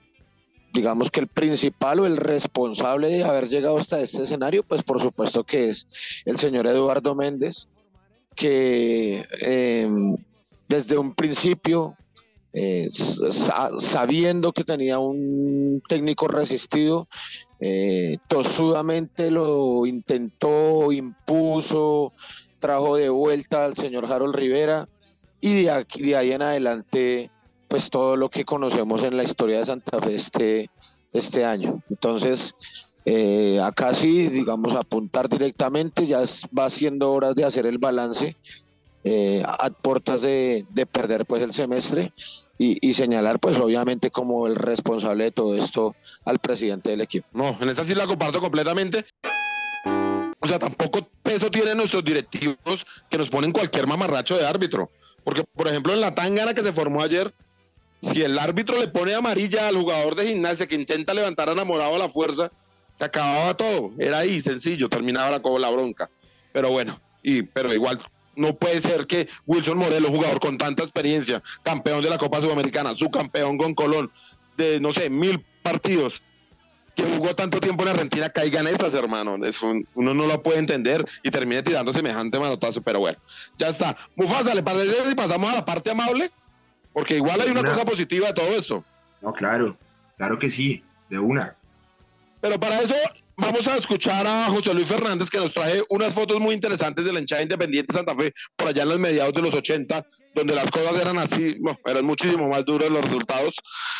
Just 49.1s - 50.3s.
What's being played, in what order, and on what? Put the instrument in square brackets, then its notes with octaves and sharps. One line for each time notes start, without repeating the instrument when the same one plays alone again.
[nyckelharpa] G#5
[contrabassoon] G2 [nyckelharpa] D4 [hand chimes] E4 G#5